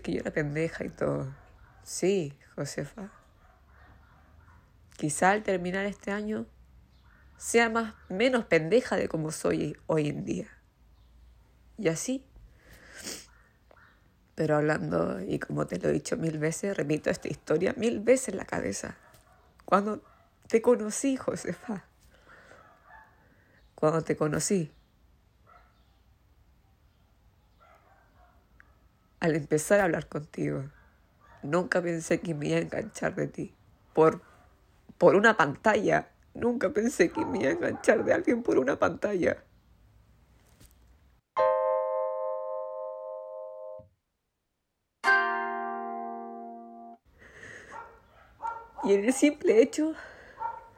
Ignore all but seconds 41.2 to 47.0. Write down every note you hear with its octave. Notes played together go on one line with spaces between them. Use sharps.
C5 D#5 A5 C6
A#3 F4 G4 G6